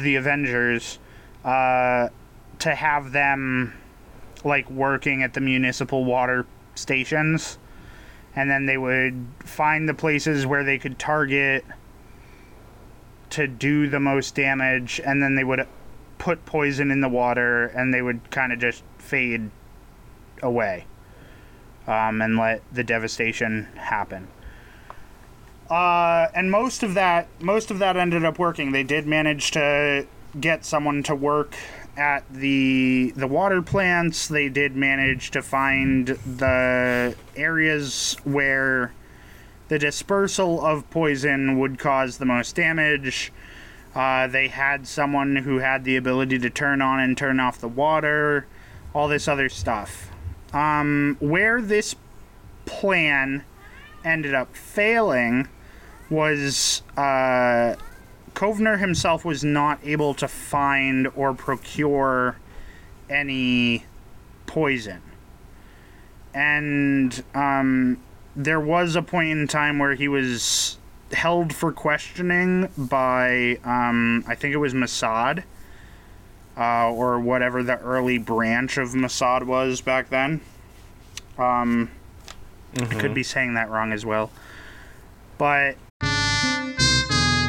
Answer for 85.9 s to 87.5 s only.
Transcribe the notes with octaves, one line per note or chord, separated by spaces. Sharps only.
G#1 C#3 D4
C4
C2 B2 D#3 C5
E2 B2 D3 G#4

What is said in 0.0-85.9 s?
the Avengers uh, to have them like working at the municipal water stations. And then they would find the places where they could target to do the most damage, and then they would put poison in the water, and they would kind of just fade away um, and let the devastation happen. Uh, and most of that, most of that ended up working. They did manage to get someone to work at the the water plants. They did manage to find the areas where the dispersal of poison would cause the most damage. Uh, they had someone who had the ability to turn on and turn off the water, all this other stuff. Um, where this plan ended up failing was uh, Kovner himself was not able to find or procure any poison. And um, there was a point in time where he was held for questioning by, um, I think it was Mossad. uh, or whatever the early branch of Mossad was back then. Um, I could be saying that wrong as well. But